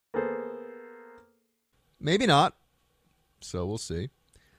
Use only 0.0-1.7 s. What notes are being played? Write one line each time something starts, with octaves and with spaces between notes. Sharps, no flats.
A#3 B3 G#4 A4 C5